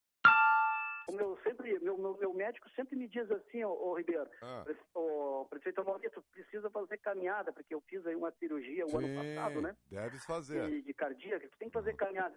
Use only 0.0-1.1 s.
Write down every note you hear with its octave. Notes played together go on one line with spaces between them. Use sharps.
A5 D6 F6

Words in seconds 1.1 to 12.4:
Como eu sempre, meu, meu, meu médico sempre me diz assim, ô, ô Ribeiro, ah. o prefeito Amorito, precisa fazer caminhada, porque eu fiz aí uma cirurgia o Sim, ano passado, né? Deve fazer. De, de cardíaca, tu tem que fazer caminhada.